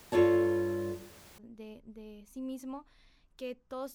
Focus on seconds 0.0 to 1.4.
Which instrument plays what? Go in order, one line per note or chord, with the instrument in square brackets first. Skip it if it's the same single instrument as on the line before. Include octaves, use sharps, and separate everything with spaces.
[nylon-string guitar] G2 F4 A4 C#5 A5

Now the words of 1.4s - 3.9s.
de, de sí mismo, que todos